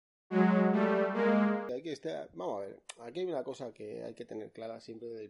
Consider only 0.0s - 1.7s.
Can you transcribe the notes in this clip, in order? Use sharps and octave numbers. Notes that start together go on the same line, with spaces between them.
F#3 G#3
G3 A3
G#3 A#3